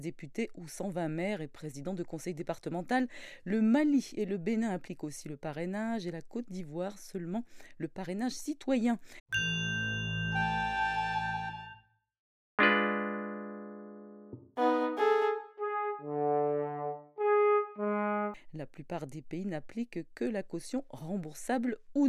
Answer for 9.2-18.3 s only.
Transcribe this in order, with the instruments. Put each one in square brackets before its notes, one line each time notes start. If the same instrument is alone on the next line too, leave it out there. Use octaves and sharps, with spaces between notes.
[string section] A1 [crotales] G6 F7
[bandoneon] G5 [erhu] A5
[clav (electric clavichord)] G#3 D4 F4 B4
[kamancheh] B3 D#4
G#4 A4
[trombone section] G#4
D3
G#4
G#3